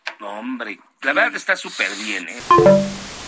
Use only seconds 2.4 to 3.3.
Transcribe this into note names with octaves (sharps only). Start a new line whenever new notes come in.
F4
D3
G3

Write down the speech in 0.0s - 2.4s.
No, hombre, la verdad está súper bien, ¿eh?